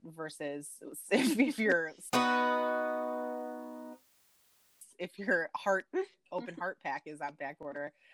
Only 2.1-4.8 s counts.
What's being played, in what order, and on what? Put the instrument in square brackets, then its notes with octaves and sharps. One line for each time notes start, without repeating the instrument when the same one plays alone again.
[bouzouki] B3 D#4 F#4 B4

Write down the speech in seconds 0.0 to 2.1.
Versus if, if your